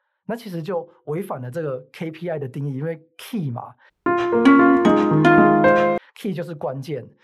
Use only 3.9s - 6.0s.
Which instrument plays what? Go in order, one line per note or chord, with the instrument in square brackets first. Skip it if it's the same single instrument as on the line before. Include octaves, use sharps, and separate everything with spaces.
[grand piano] F4
A#3
[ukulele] C#4
[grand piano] F4
[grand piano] G#3 [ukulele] D#4
[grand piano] D#3
[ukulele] F4
[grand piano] G#3
C5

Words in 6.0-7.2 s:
，Key 就是关键。